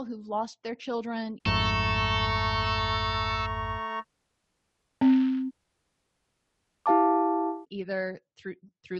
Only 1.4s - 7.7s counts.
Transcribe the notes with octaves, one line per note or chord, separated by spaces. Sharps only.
G#1 F2 G#2 A3 A4 A#5 C#6
C4
E4 G4 F5 A5 D6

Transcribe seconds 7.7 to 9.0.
either through through